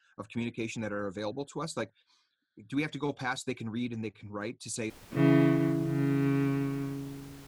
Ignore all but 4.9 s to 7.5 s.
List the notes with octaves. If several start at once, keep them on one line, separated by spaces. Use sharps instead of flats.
C#3 E3
C#3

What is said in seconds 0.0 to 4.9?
of communication that are available to us? Like do we have to go past they can read and they can write to say